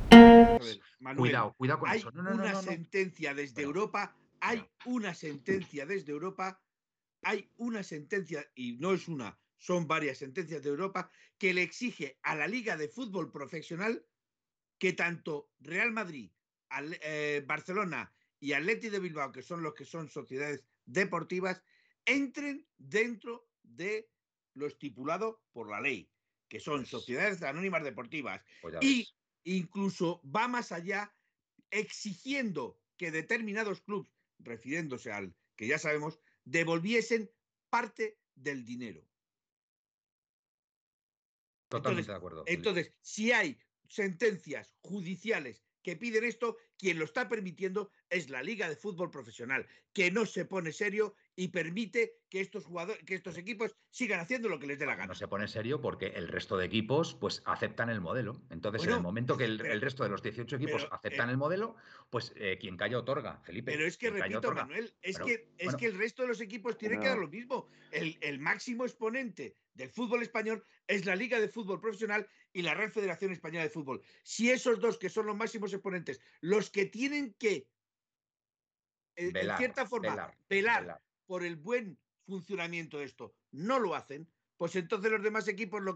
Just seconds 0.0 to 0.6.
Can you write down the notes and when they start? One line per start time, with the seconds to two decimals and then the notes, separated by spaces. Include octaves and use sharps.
0.12 A#3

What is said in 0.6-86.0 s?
Vamos a ver, Manuel, cuidado, cuidado con hay eso. No, no, una sentencia desde Pero, Europa, hay una sentencia desde Europa, hay una sentencia, y no es una, son varias sentencias de Europa, que le exige a la Liga de Fútbol Profesional que tanto Real Madrid, al, eh, Barcelona y Atleti de Bilbao, que son los que son sociedades deportivas, entren dentro de lo estipulado por la ley, que son pues, sociedades anónimas deportivas. Pues y incluso va más allá exigiendo que determinados clubes, refiriéndose al que ya sabemos, devolviesen parte del dinero. Totalmente entonces, de acuerdo. Entonces, si hay sentencias judiciales que piden esto, quien lo está permitiendo es la Liga de Fútbol Profesional, que no se pone serio y permite que estos jugadores, que estos equipos sigan haciendo lo que les dé la gana. No se pone serio porque el resto de equipos pues aceptan el modelo. Entonces, Bueno, en el momento que el, pero- el resto de los 18 equipos pero, aceptan eh, el modelo, pues eh, quien calla otorga, Felipe. Pero es que, repito, otorga. Manuel, es, Pero, que, es bueno. que el resto de los equipos tienen que dar lo mismo. El, el máximo exponente del fútbol español es la Liga de Fútbol Profesional y la Real Federación Española de Fútbol. Si esos dos, que son los máximos exponentes, los que tienen que, eh, en Velar, cierta forma, velar, velar velar. por el buen funcionamiento de esto, no lo hacen, pues entonces los demás equipos lo